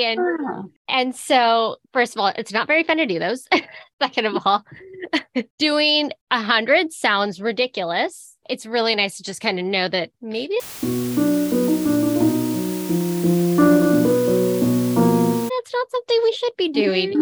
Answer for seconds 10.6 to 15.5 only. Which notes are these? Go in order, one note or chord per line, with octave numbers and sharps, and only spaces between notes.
B2 F#4
F#3 D4
F#3 B3
D#4
A#2 D4
D4
F4
B2 D#4
F#3
F3
F3
F#3 D4
D4
B2
B3
F#3
B2
F3 A#3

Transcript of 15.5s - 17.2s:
that's not something we should be doing, mm-hmm.